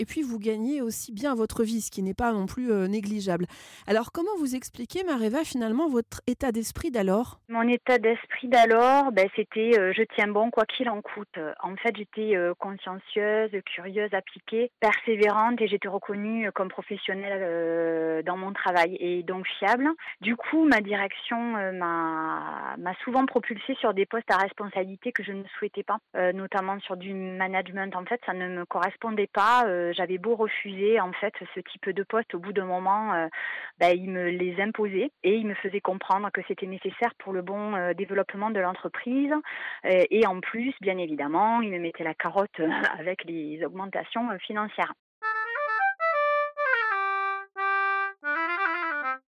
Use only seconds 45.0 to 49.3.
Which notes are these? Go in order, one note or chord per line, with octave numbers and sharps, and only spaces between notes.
A4
A4
A#4
D5
A4
G5
E5
D5
D5
C5
A#4
A4
G4
G4
D4
E4
F4
G4
E4
F4
E4
D4
C4